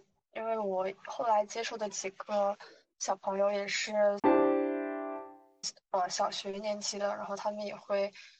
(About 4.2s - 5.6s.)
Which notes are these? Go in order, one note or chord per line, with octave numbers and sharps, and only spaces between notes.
D4 E4 G4 C5 A5